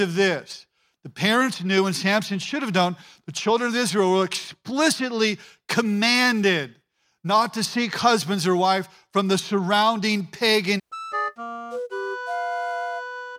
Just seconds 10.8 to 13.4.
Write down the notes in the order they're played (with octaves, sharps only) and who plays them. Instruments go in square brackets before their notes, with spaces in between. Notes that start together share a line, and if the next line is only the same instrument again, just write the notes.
[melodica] E6
G#4 D5
A#3
[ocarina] B4
[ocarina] G4 [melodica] B4
[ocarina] F5